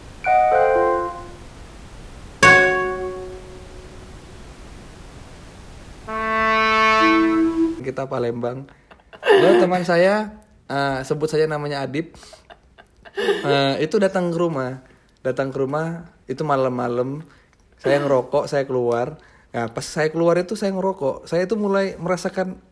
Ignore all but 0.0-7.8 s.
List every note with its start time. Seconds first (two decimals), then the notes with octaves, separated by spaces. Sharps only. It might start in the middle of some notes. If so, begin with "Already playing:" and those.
0.24 D#5 F#5 F#6 D7
0.52 A4 C5 F5 G5 F#6
0.76 F4
2.43 F#4 C#5
6.09 A3
7.00 E4